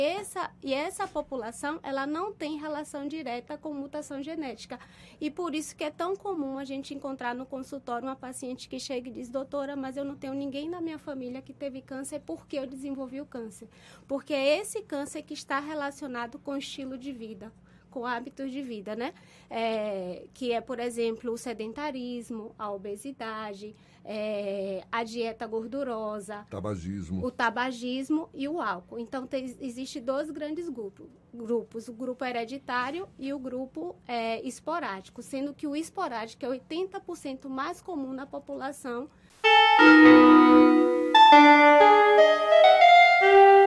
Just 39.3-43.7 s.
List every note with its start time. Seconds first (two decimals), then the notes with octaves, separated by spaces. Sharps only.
39.44 A4 G#5
39.79 D#4 F4 A#4 B4
40.05 B3
41.14 A5
41.32 D4
41.80 G#4
42.18 D#5
42.52 E5
42.64 F#5
42.81 F5
43.22 G4